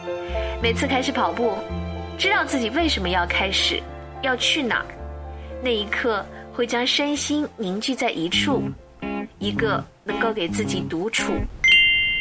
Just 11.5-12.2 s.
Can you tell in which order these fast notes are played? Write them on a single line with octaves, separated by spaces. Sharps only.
C7 G7 F7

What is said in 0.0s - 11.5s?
每次开始跑步，知道自己为什么要开始，要去哪儿，那一刻会将身心凝聚在一处，一个能够给自己独处